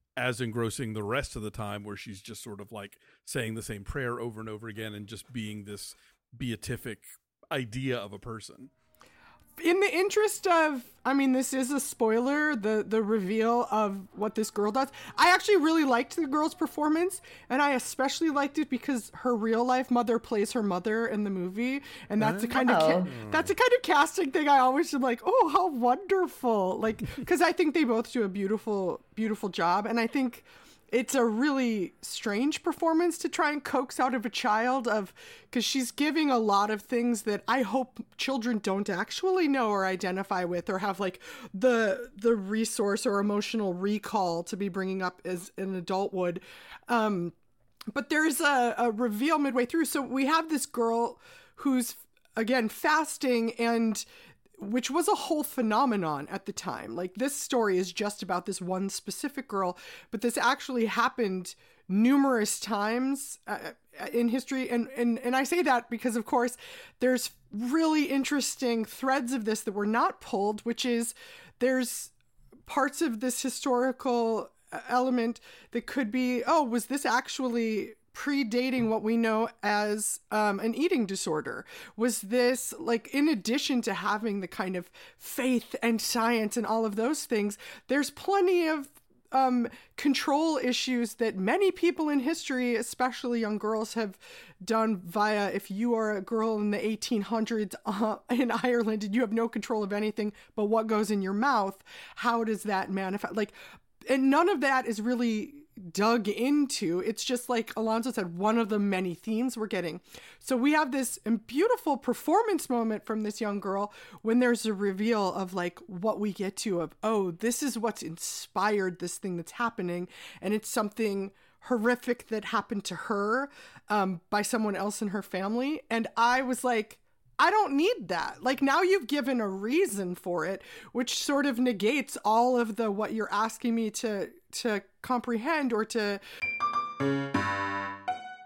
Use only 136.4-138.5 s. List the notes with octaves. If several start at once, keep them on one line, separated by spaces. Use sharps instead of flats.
D7
D6
D6
C#3
G2
F#5